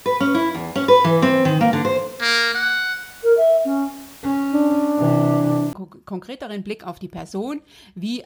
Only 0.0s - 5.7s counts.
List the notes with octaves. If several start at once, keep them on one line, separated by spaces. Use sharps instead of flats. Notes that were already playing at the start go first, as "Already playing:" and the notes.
B4
C#4
E4
E2
C#4
B4
E3
C4
D#3
A#3
D3
C5
A#3
F#5
A#4
E5
C#4
C#4
D4
C3 E3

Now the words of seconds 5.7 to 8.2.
konkreteren Blick auf die Person, wie